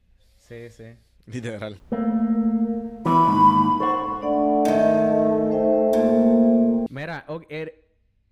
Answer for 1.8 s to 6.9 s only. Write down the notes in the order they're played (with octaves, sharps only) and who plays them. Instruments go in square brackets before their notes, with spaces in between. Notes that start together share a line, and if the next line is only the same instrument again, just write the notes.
[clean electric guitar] A3 A#3
[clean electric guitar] E3 B3 E4 [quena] B5
[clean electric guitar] D#2 G#2 D#3
[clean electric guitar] A4 C5 F#5 [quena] C#6
[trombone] A3 [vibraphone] D4 D5 F#5
[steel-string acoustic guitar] G#2 D#3 [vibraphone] E5
[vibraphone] C5 E5 G5
[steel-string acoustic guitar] A#2 [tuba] A#3